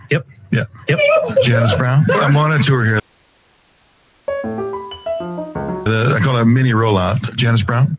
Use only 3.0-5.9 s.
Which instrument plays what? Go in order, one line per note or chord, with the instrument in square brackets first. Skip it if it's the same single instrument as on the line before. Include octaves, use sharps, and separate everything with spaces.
[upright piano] C#5
A2
G4
B5
F#7
E5
F3
D#4
C#2
F#3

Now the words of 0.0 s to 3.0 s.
Yep. Yeah. Yep. Janet's Brown. I'm on a tour here.